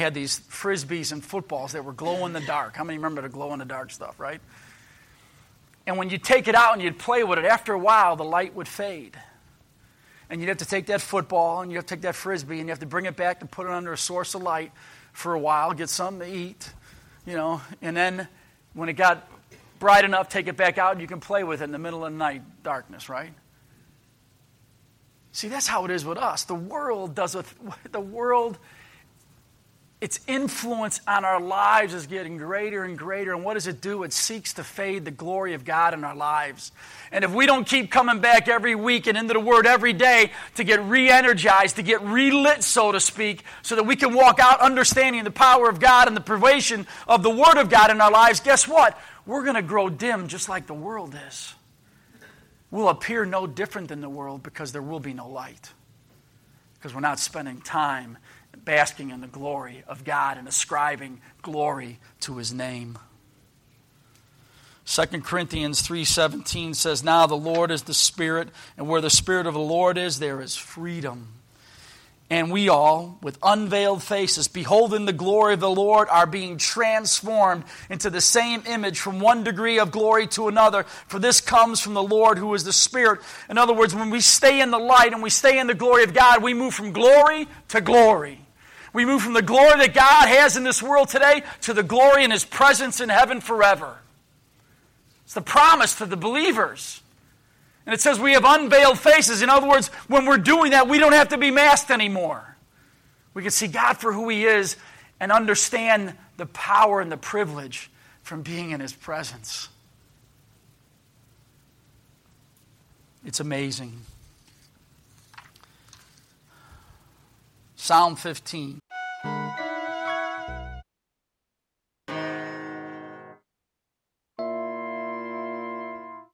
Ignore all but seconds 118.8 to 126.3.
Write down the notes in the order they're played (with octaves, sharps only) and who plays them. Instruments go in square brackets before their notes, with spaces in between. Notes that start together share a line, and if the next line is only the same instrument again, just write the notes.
[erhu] F#5
[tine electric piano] D3 G#3 A#4 [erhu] F#5 [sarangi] B5
[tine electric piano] D#4 D5 B6 [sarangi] E4
[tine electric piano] E5 C#6 G#6
B1
[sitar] G#2 B2 D#3
[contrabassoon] A#2 [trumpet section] E4 F4 C6 [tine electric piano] E5